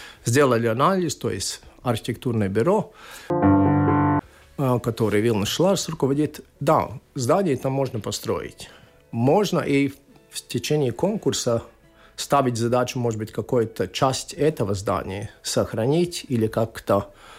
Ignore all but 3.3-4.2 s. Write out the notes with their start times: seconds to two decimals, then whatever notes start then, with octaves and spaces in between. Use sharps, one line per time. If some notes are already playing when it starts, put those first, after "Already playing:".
Already playing: D3 F3
3.42 G2
3.66 D3
3.88 D3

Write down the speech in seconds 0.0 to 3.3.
сделали анализ, то есть архитектурное бюро,